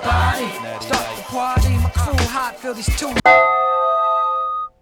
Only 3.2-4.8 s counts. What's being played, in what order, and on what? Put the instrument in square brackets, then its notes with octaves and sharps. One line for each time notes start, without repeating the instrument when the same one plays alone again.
[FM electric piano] C5 E5 A5 [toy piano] F#5 [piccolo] D#6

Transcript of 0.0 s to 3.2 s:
body. Start the party, my crew hot, feel these two